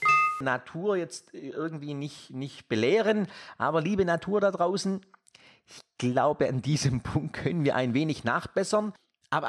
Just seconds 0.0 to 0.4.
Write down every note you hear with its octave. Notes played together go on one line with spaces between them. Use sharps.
D#6 C7 E7